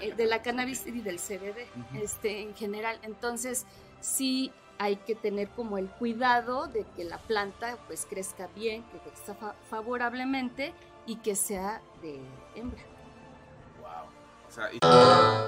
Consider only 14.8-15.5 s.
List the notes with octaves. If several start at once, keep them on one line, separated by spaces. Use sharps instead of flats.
E2
B2
G#2
A2